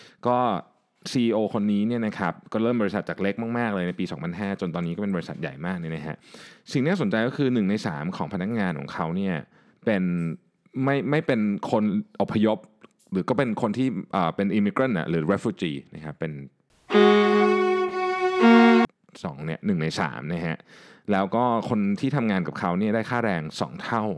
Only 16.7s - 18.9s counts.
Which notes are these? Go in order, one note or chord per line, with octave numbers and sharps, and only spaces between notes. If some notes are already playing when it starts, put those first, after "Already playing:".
G#3 F#4
F#4
A#3